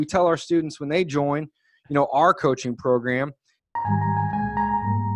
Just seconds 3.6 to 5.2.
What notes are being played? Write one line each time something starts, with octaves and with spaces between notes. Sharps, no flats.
A#5
G#2 D#3 G3 G#5
A#5
G#5
C2 A#2 G#3 G#5
A#5
G#2 G3 A#3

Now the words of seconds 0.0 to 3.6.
We tell our students when they join, you know, our coaching program,